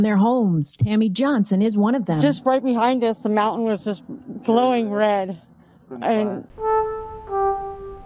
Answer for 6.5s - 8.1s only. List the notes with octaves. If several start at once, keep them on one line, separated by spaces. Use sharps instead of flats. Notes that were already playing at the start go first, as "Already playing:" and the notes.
A4
G4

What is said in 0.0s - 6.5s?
their homes. Tammy Johnson is one of them. Just right behind us, the mountain was just glowing red. And